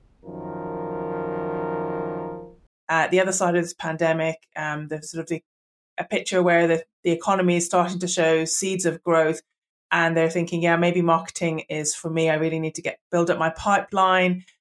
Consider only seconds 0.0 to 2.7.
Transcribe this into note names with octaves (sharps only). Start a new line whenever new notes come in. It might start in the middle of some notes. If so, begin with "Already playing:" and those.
F#2 D#3 F3 A#4